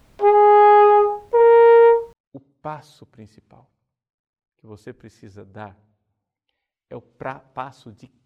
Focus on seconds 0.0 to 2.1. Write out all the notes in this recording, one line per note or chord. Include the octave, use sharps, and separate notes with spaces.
G#4
A#4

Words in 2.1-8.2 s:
Passo principal que você precisa dar é o passo de